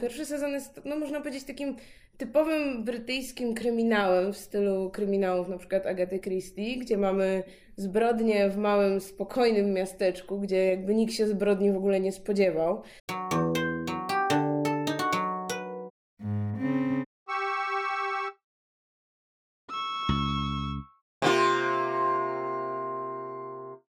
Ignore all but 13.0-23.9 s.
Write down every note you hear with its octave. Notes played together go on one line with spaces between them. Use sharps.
F#3
E2
C5
F#3
G4
D3
A4
D#4
F#4
F#3
B4
G#2
C#3 C4
G4 C#6 E6
C#6 E6
C#2
C3 A#3 F4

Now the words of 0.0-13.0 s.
Pierwszy sezon jest, no można powiedzieć, takim typowym brytyjskim kryminałem w stylu kryminałów na przykład Agaty Christie, gdzie mamy zbrodnie w małym, spokojnym miasteczku, gdzie jakby nikt się zbrodni w ogóle nie spodziewał.